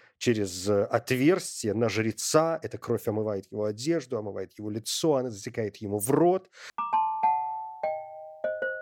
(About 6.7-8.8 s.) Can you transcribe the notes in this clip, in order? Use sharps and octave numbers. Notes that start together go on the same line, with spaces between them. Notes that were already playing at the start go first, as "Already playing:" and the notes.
A#5 D6
A5 C6
F#5 A5
D#5 G5
C5 D#5
C5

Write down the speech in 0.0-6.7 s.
через э, отверстие на жреца. Эта кровь омывает его одежду, омывает его лицо, она затекает ему в рот.